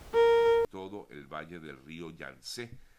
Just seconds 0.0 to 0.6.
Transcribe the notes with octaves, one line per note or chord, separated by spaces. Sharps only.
A#4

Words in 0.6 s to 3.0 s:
todo el valle del río Yangtze.